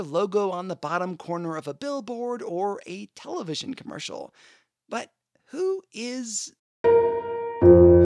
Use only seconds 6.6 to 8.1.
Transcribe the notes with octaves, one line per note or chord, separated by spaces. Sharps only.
A#4
F2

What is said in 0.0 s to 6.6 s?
logo on the bottom corner of a billboard or a television commercial. But who is